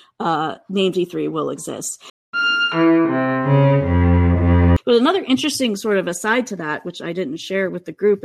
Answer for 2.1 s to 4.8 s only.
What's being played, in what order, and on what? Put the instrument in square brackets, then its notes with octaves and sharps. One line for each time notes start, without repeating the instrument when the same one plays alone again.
[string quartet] F6
E3
C3
C#3
F2
F2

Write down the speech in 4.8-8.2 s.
But another interesting sort of aside to that, which I didn't share with the group,